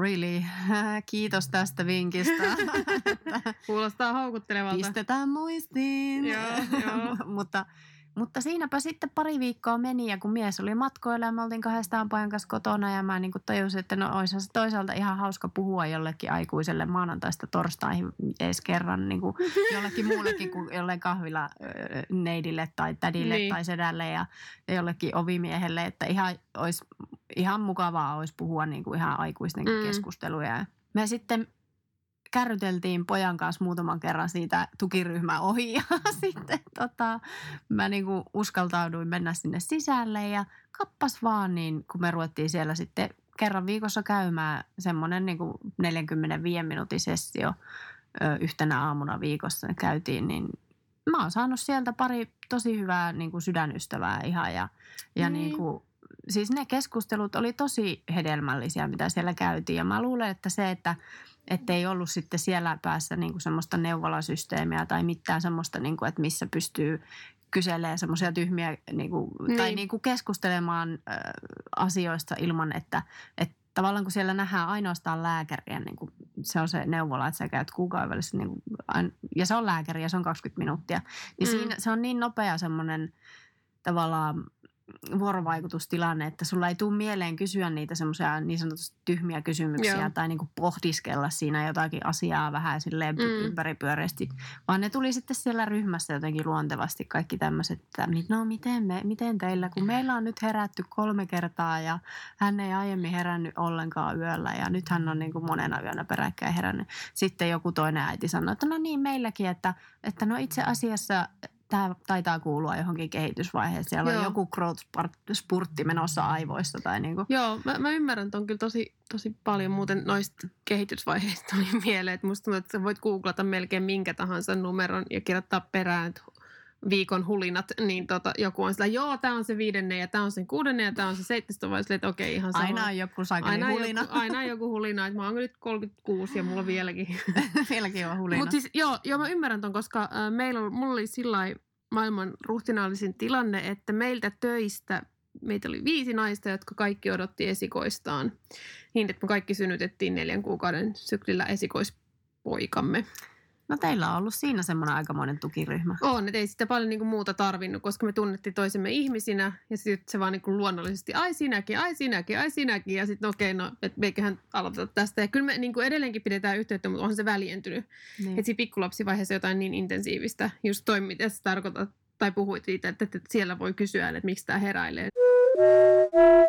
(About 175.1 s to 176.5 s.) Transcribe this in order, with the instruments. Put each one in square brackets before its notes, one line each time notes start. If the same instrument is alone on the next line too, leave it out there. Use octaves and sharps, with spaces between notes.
[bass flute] B4
[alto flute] C5
[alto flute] F#4 [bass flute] D#5
[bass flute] F4 [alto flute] E5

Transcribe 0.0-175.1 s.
really, kiitos tästä vinkistä. Kuulostaa houkuttelevalta. Pistetään muistiin. Joo, joo. mutta, Mutta siinäpä sitten pari viikkoa meni ja kun mies oli matkoilla ja me oltiin kahdestaan pojan kanssa kotona ja mä niin kuin tajusin, että no olisi se toisaalta ihan hauska puhua jollekin aikuiselle maanantaista torstaihin edes kerran niin kuin jollekin muullekin kuin jollekin kahvila neidille tai tädille niin. tai sedälle ja, ja jollekin ovimiehelle, että ihan, olisi, ihan mukavaa olisi puhua niin kuin ihan aikuisten mm. keskusteluja. Me sitten kärryteltiin pojan kanssa muutaman kerran siitä tukiryhmän ohi ja sitten tota, mä niinku uskaltauduin mennä sinne sisälle ja kappas vaan niin kun me ruvettiin siellä sitten kerran viikossa käymään semmoinen niinku 45 minuutin sessio yhtenä aamuna viikossa käytiin, niin mä oon saanut sieltä pari tosi hyvää niin kuin sydänystävää ihan ja, ja niin. niin kuin, siis ne keskustelut oli tosi hedelmällisiä, mitä siellä käytiin ja mä luulen, että se, että ei ollut sitten siellä päässä niin kuin semmoista neuvolasysteemiä tai mitään semmoista, niin kuin, että missä pystyy kyselee semmoisia tyhmiä niin kuin, niin. tai niin kuin keskustelemaan äh, asioista ilman, että, että tavallaan kun siellä nähdään ainoastaan lääkäriä, niin kuin se on se neuvola, että sä käyt kuukauden välissä, niin kuin, ja se on lääkäri ja se on 20 minuuttia, niin mm. siinä, se on niin nopea semmoinen tavallaan vuorovaikutustilanne, että sulla ei tule mieleen kysyä niitä semmoisia niin sanotusti tyhmiä kysymyksiä Joo. tai niin kuin pohdiskella siinä jotakin asiaa vähän silleen mm. ympäripyöreästi, vaan ne tuli sitten siellä ryhmässä jotenkin luontevasti kaikki tämmöiset, että no miten, me, miten teillä, kun meillä on nyt herätty kolme kertaa ja hän ei aiemmin herännyt ollenkaan yöllä ja nyt hän on niin kuin monena yönä peräkkäin herännyt. Sitten joku toinen äiti sanoi, että no niin meilläkin, että, että no itse asiassa tämä taitaa kuulua johonkin kehitysvaiheeseen. Siellä Joo. on joku growth spurtti menossa aivoissa. Tai niin kuin. Joo, mä, mä ymmärrän on kyllä tosi, tosi paljon muuten noista kehitysvaiheista tuli mieleen. Että musta tuntuu, että sä voit googlata melkein minkä tahansa numeron ja kirjoittaa perään, että viikon hulinat, niin tota, joku on sillä, joo, tämä on se viidennen ja tämä on se kuudennen ja tämä on se seitsemästä, vai sille, että okei, ihan sama. Aina on joku aina hulina. Joku, aina on joku hulina, että mä oon nyt 36 ja mulla vieläkin. vieläkin on hulina. Mutta siis, joo, joo, mä ymmärrän ton, koska äh, meillä oli, mulla oli sillä maailman ruhtinaallisin tilanne, että meiltä töistä meitä oli viisi naista, jotka kaikki odotti esikoistaan. Niin, että me kaikki synnytettiin neljän kuukauden syklillä esikoispoikamme. No teillä on ollut siinä semmoinen aikamoinen tukiryhmä. On, että ei sitä paljon niinku muuta tarvinnut, koska me tunnettiin toisemme ihmisinä ja sitten se vaan niinku luonnollisesti, ai sinäkin, ai sinäkin, ai sinäkin ja sitten no okei, no että meiköhän aloiteta tästä. Ja kyllä me niinku edelleenkin pidetään yhteyttä, mutta onhan se väljentynyt. Niin. Että siinä pikkulapsivaiheessa jotain niin intensiivistä, just toi, mitä tai puhuit siitä, että, että siellä voi kysyä, että miksi tämä heräilee,